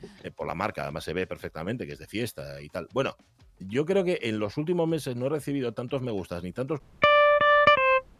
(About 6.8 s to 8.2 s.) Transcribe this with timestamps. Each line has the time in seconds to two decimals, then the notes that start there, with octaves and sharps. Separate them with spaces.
7.04 D5
7.41 D5
7.67 D5
7.77 C5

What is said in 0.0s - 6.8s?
Eh, por la marca, además se ve perfectamente que es de fiesta y tal. Bueno, yo creo que en los últimos meses no he recibido tantos me gustas ni tantos